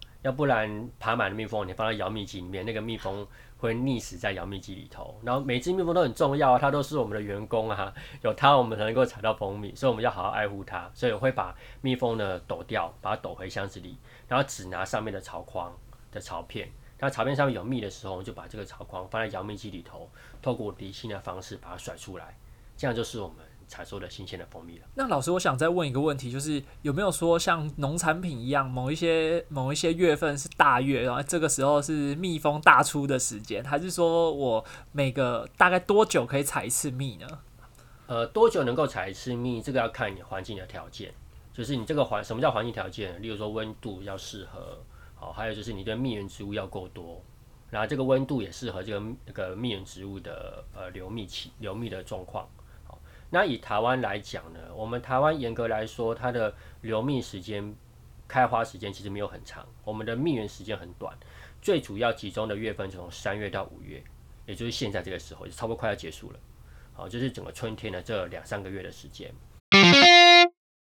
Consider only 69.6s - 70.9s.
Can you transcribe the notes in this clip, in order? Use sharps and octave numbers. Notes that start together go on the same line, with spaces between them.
G3
F3
C#4
F4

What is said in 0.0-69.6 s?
要不然爬满了蜜蜂，你放在摇蜜机里面，那个蜜蜂会溺死在摇蜜机里头。然后每只蜜蜂都很重要啊，它都是我们的员工啊，有它我们才能够采到蜂蜜，所以我们要好好爱护它。所以我会把蜜蜂呢抖掉，把它抖回箱子里，然后只拿上面的巢框的巢片。那巢片上面有蜜的时候，我们就把这个巢框放在摇蜜机里头，透过离心的方式把它甩出来，这样就是我们。采收的新鲜的蜂蜜了。那老师，我想再问一个问题，就是有没有说像农产品一样，某一些某一些月份是大月，然后这个时候是蜜蜂大出的时间，还是说我每个大概多久可以采一次蜜呢？呃，多久能够采一次蜜？这个要看你环境的条件，就是你这个环什么叫环境条件？例如说温度要适合，好，还有就是你对蜜源植物要够多，然后这个温度也适合这个那个蜜源植物的呃流蜜期流蜜的状况。那以台湾来讲呢，我们台湾严格来说，它的流蜜时间、开花时间其实没有很长，我们的蜜源时间很短，最主要集中的月份从三月到五月，也就是现在这个时候，就差不多快要结束了。好，就是整个春天的这两三个月的时间，